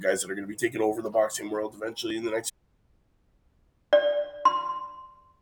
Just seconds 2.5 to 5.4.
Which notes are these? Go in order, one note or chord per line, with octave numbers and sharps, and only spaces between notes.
D5
C6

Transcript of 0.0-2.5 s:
guys that are going to be taking over the boxing world eventually in the next